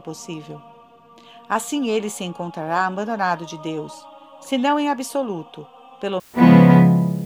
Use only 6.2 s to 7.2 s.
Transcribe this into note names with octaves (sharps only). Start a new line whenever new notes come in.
C#3 F3 G#3 B3 E4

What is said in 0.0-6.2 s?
impossível. Assim ele se encontrará abandonado de Deus se não em absoluto, pelo